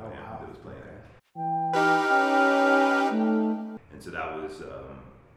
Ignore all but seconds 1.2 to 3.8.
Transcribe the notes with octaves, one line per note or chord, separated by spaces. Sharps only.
E3 G5
D#4 G4 B4 F6
C#4
A3 D#4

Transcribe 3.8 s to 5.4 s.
And so that was, um,